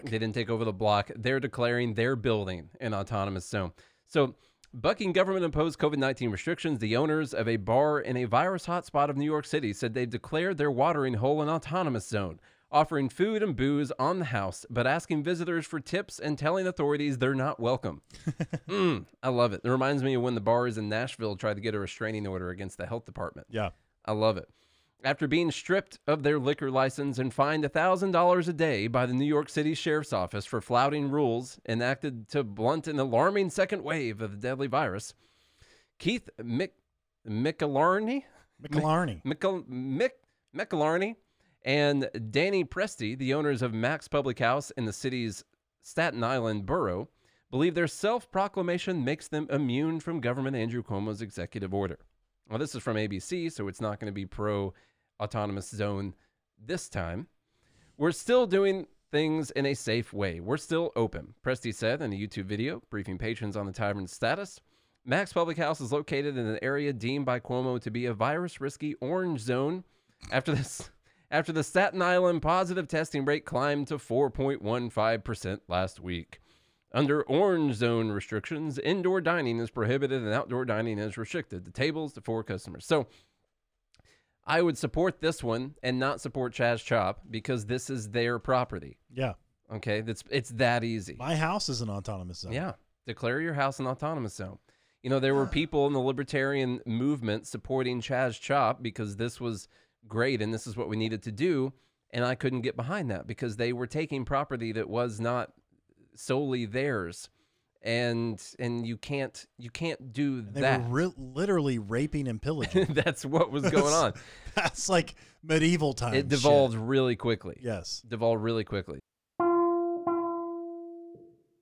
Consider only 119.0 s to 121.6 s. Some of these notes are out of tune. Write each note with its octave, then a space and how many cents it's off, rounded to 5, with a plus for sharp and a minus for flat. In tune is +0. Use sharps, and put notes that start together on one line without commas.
F4 -25
F4 -45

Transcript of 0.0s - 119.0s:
They didn't take over the block. They're declaring their building an autonomous zone. So, bucking government imposed COVID 19 restrictions, the owners of a bar in a virus hotspot of New York City said they've declared their watering hole an autonomous zone, offering food and booze on the house, but asking visitors for tips and telling authorities they're not welcome. mm, I love it. It reminds me of when the bars in Nashville tried to get a restraining order against the health department. Yeah, I love it. After being stripped of their liquor license and fined $1,000 a day by the New York City Sheriff's Office for flouting rules enacted to blunt an alarming second wave of the deadly virus, Keith Mick, Mickelarney, McLarney. Mick, Mick, Mickelarney and Danny Presti, the owners of Max Public House in the city's Staten Island borough, believe their self proclamation makes them immune from Governor Andrew Cuomo's executive order. Well, this is from ABC, so it's not going to be pro autonomous zone this time. We're still doing things in a safe way. We're still open, Presti said in a YouTube video briefing patrons on the tavern's status. Max Public House is located in an area deemed by Cuomo to be a virus risky orange zone after this after the Staten Island positive testing rate climbed to 4.15% last week. Under orange zone restrictions, indoor dining is prohibited and outdoor dining is restricted to tables to four customers. So I would support this one and not support Chaz Chop because this is their property. Yeah, Okay, that's it's that easy. my house is an autonomous zone. Yeah, declare your house an autonomous zone. You know, there were people in the libertarian movement supporting Chaz Chop because this was great and this is what we needed to do. And I couldn't get behind that because they were taking property that was not solely theirs and and you can't you can't do They that. were re- literally raping and pillaging. That's what was going on. That's like medieval times. It devolved really quickly. Yes. devolved really quickly.